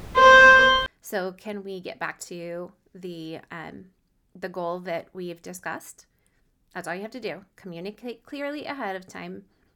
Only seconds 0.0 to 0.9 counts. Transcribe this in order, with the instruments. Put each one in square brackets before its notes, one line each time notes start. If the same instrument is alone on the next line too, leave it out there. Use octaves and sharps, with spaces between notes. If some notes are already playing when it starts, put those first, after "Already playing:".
[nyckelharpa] C5